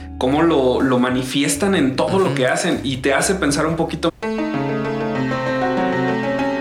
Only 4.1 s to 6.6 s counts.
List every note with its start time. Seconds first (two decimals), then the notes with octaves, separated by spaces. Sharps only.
4.23 A3
4.38 D#4
4.54 C#3
4.69 A3
4.85 A3
5.00 A3
5.15 C3
5.31 C4
5.46 C4
5.62 F#4
5.77 F#3
5.92 C3
6.08 A3
6.23 C#4
6.39 C#4